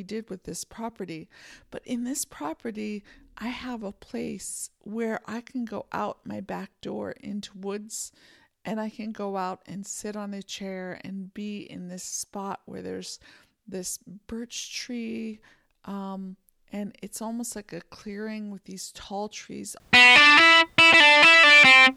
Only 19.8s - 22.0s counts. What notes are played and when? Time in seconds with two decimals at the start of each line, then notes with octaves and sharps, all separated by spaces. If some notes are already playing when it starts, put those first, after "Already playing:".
19.94 B3
20.16 D4
20.37 E4
20.79 E4
20.94 E4
21.00 D4
21.22 E4
21.43 D4
21.65 C4